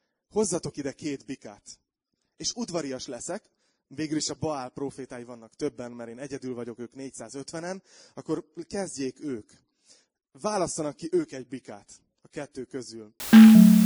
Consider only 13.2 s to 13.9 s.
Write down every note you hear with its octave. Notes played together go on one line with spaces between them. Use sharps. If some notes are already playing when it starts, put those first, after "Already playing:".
A3
F#3